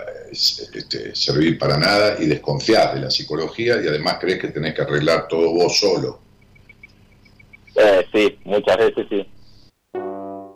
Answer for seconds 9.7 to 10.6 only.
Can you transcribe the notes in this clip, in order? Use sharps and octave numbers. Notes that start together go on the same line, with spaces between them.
G2 F#4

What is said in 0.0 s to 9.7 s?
eh, este, servir para nada y desconfías de la psicología y además crees que tenés que arreglar todo vos solo? Eh, sí, muchas veces sí.